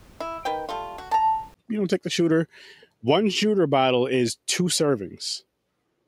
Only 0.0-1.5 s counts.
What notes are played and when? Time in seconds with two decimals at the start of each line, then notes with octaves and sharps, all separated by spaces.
0.20 E4
0.45 D#3 B4 G5
0.69 G3 A3 F4
0.98 F#4
1.11 A5 A#5